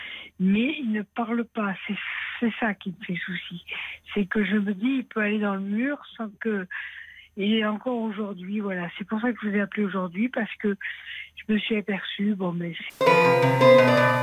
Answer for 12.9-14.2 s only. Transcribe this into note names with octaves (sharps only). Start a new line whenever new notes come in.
C5
F3 B4
C3
C3
B3 C5
B2
D5
B2